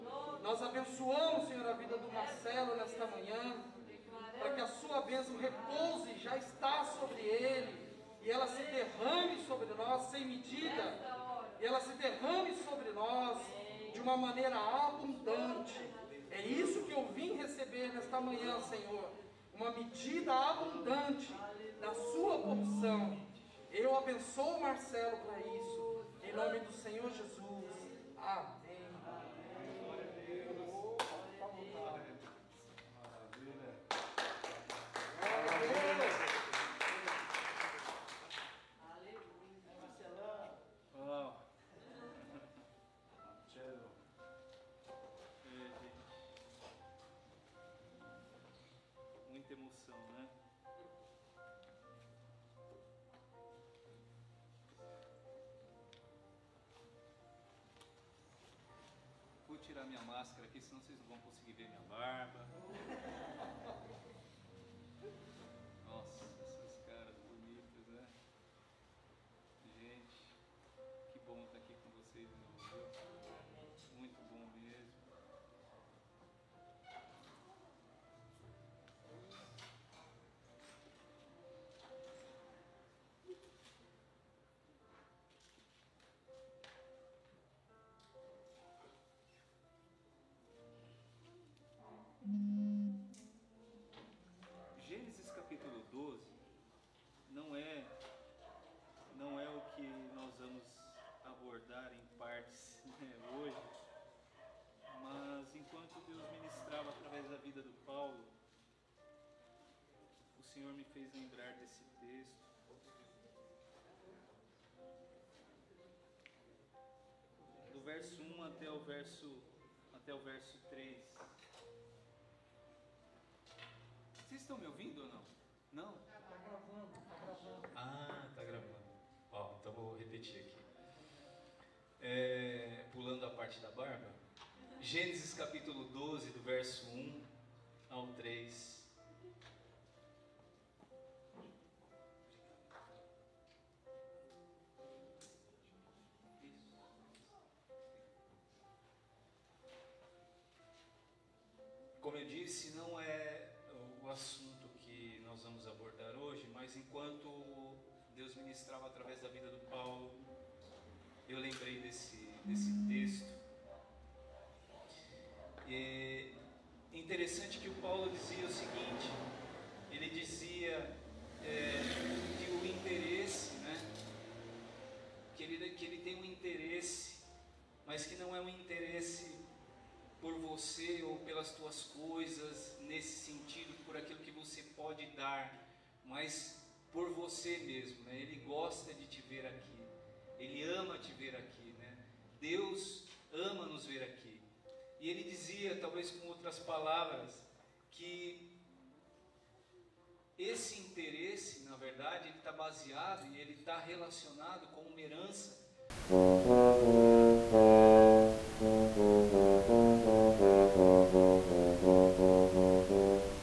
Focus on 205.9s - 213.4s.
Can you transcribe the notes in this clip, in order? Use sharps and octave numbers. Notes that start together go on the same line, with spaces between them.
F#2
B2
A#2
A2
A2
G#2
G2
A#2
A2
G2
F#2
F#2
F2
F#2
F#2
F#2
G2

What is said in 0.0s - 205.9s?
Nós abençoamos, Senhor, a vida do Marcelo nesta manhã, para que a sua bênção repouse, já está sobre ele, e ela se derrame sobre nós sem medida, e ela se derrame sobre nós de uma maneira abundante. É isso que eu vim receber nesta manhã, Senhor, uma medida abundante da sua porção. Eu abençoo o Marcelo para isso, em nome do Senhor Jesus. Amém. Tirar minha máscara aqui, senão vocês não vão conseguir ver minha barba. Nossa, essas caras bonitas, né? Gente, que bom estar aqui com vocês de novo. Senhor me fez lembrar desse texto. Do verso 1 até o verso até o verso 3. Vocês estão me ouvindo ou não? Não? Tá gravando, tá gravando. Ah, tá gravando. Ó, então vou repetir aqui. É, pulando a parte da barba. Gênesis capítulo 12, do verso 1 ao 3. Disse, não é o assunto que nós vamos abordar hoje, mas enquanto Deus ministrava através da vida do Paulo, eu lembrei desse, desse texto. E interessante que o Paulo dizia o seguinte: ele dizia é, que o interesse, né? Que ele, que ele tem um interesse, mas que não é um interesse por você ou pelas tuas coisas, nesse sentido, por aquilo que você pode dar, mas por você mesmo, né? Ele gosta de te ver aqui, Ele ama te ver aqui, né? Deus ama nos ver aqui. E ele dizia, talvez com outras palavras, que esse interesse, na verdade, ele está baseado e ele está relacionado com uma herança,